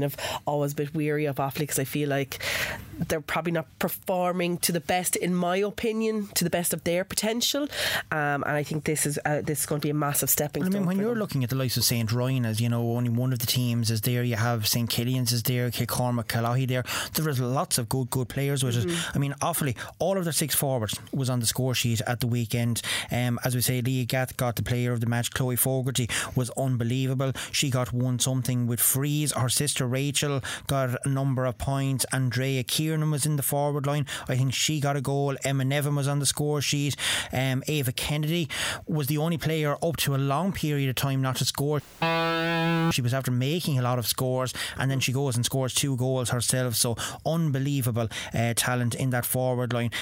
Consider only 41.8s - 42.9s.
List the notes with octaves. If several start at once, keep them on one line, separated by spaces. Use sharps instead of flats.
E3